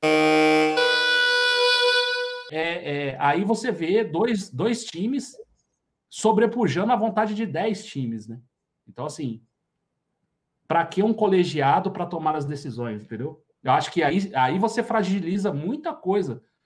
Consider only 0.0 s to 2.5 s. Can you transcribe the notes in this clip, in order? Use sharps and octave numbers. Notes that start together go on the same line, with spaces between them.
D#3
B4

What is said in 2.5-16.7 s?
É, é, aí você vê dois, dois times sobrepujando a vontade de dez times, né? Então, assim, para que um colegiado para tomar as decisões, entendeu? Eu acho que aí, aí você fragiliza muita coisa,